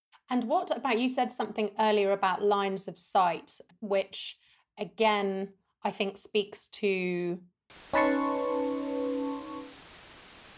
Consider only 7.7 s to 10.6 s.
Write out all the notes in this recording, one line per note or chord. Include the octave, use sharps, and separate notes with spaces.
C#4 D#4 B4 A5 C6 C#6